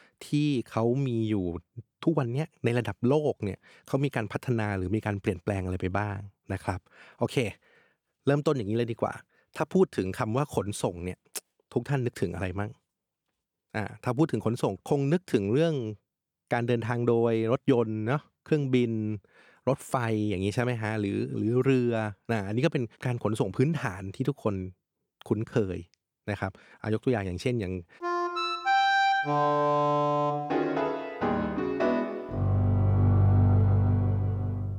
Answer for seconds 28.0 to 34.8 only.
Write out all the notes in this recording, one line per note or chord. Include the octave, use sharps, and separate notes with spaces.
F4
E6
G5
D3
D#3 C#4 F4 F#4 G#4
G#4 A4 B4 E5 F5
A1 D#2 G3 G#4
C#3 F#4
G#3 B3 D4 E4 F#4 E5
G1 B2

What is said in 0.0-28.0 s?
ที่เขามีอยู่ทุกวันนี้ในระดับโลกเนี่ยเขามีการพัฒนาหรือมีการเปลี่ยนแปลงอะไรไปบ้างนะครับโอเคเริ่มต้นอย่างนี้เลยดีกว่าถ้าพูดถึงคำว่าขนส่งเนี่ยทุกท่านนึกถึงอะไรมั่งอ่าถ้าพูดถึงขนส่งคงนึกถึงเรื่องการเดินทางโดยรถยนต์เนาะเครื่องบินรถไฟอย่างนี้ใช่ไหมฮะหรือหรือเรือนะอันนี้ก็เป็นการขนส่งพื้นฐานที่ทุกคนคุ้นเคยนะครับอายกตัวอย่างอย่างเช่น อย่าง